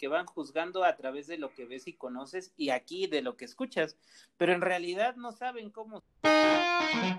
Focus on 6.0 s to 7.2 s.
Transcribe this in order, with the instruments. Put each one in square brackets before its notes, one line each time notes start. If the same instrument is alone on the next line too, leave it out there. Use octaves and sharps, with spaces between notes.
[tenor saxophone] D#4 [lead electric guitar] G#4
[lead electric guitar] F#4
F4
D#4
A#3
F#3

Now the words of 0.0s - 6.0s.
que van juzgando a través de lo que ves y conoces y aquí de lo que escuchas, pero en realidad no saben cómo